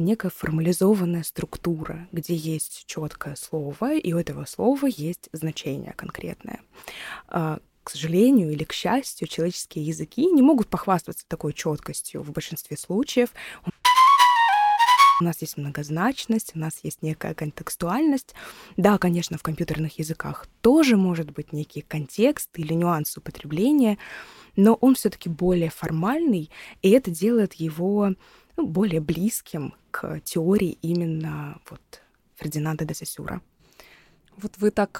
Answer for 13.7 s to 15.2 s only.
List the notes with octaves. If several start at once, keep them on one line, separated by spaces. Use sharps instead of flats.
B5
C6
C#6
B5
A#5
G5
G#5
A#5
B5
C#6